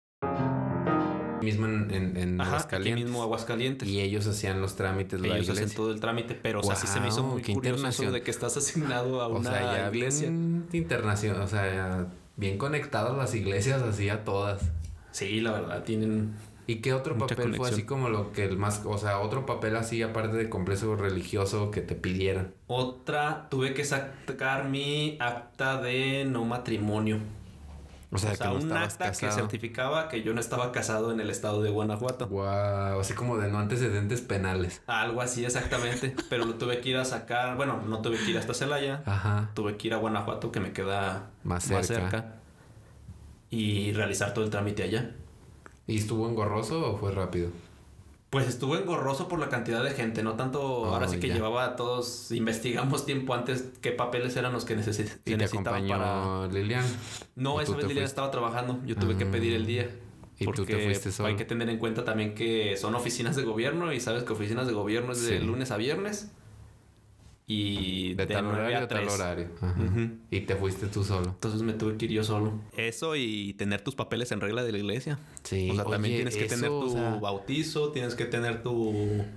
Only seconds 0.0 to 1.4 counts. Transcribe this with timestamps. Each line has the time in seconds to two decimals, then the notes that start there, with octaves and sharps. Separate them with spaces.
0.22 F2 C#3
0.38 C3
0.55 G3
0.70 F2
0.86 D#3 F4
1.03 G3
1.19 A#3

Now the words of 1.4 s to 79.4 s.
mismo en, en, en Ajá, aquí Aguascalientes. mismo Aguascalientes. Y ellos hacían los trámites, la Ellos iglesia. hacen todo el trámite, pero o sea, sí se me hizo muy curioso de que estás asignado a O una sea, ya iglesia. bien internacional, o sea, bien conectadas las iglesias así a todas. Sí, la verdad, tienen ¿Y qué otro papel fue así como lo que el más, o sea, otro papel así aparte de complejo religioso que te pidieran? Otra, tuve que sacar mi acta de no matrimonio. O sea, O sea, que no un acta que certificaba que yo no estaba casado en el estado de Guanajuato. Guau, así como de no antecedentes penales. Algo así exactamente. pero lo tuve que ir a sacar. Bueno, no tuve que ir hasta Celaya. Ajá. Tuve que ir a Guanajuato, que me queda Más cerca. Y realizar todo el trámite allá. ¿Y estuvo engorroso o fue rápido? Pues estuvo engorroso por la cantidad de gente, no tanto. ahora Oh, sí que ya. llevaba a todos, investigamos tiempo antes qué papeles eran los que, que ¿Y te necesitaban acompañó para. Lilian? No, ¿O esa vez Lilian estaba trabajando. Yo tuve que Ah. pedir el día. ¿Y tú te porque fuiste solo? Hay que tener en cuenta también que son oficinas de gobierno y sabes que oficinas de gobierno es de Sí. lunes a viernes. Y De tal nueve horario a tal horario. Ajá. Y te fuiste tú solo. Entonces me tuve que ir yo solo. Eso y tener tus papeles en regla de la iglesia. Sí. O sea, también tienes que eso, tener tu o sea- bautizo, tienes que tener tu